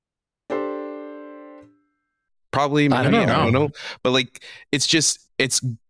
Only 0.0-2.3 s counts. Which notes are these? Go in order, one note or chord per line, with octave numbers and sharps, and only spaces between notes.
D4 G4 A4 C5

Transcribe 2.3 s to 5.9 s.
Probably. Maybe, I don't know. I don't know. But like, it's just it's